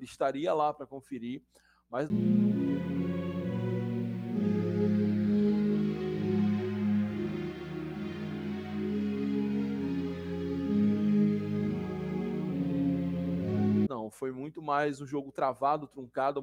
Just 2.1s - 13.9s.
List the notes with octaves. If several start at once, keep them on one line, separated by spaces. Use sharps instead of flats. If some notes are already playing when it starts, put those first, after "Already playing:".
Already playing: A#2 F3 G#3
F#2 C#3 F3 B4
C#5
A#2 F#3 B4
G#2 F3 G#3 G#4
D#2 D#3 G#3 G#4
F#4
G#2 F3 G#3
D#2 D#3 F#3 F4
F#2 D#3 G#3 F4
F#4
F#2 C#3 G#3 G#4
G#4
A#4
F2 C#3 F3 G#4
G#2 D#3 G#3
D#2 D#3 F#3
F2 C#3 F3
G#2 D#3 G#3 F#4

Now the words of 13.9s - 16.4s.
não, foi muito mais um jogo travado, truncado,